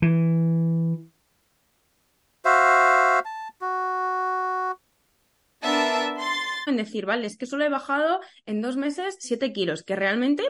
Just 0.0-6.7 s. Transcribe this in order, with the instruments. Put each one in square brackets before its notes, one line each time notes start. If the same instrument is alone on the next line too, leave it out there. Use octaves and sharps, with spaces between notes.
[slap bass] E3
[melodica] F#4 C5 E5 F5
A5
F#4
[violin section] B3 D4 A#4 E5 A5
C6 A6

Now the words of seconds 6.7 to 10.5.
En decir, vale, es que solo he bajado en dos meses siete kilos, que realmente,